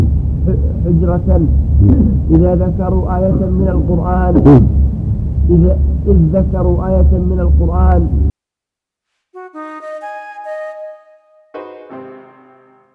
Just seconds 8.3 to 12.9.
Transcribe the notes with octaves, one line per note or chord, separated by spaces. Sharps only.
F#4
D#4
D#5
G#5
D#5
D#4 F#4 G#4 B4 C5
G#1 C3 C4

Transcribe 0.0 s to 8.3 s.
حجرة. إذا ذكروا آية من القرآن إذا إذ ذكروا آية من القرآن